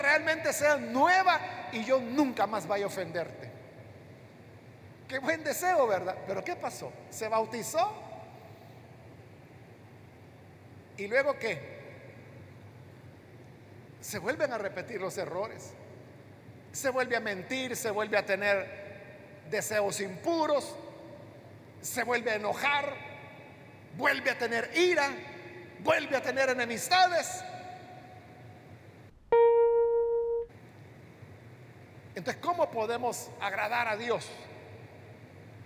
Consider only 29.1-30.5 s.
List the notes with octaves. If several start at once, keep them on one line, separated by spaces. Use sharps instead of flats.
A#4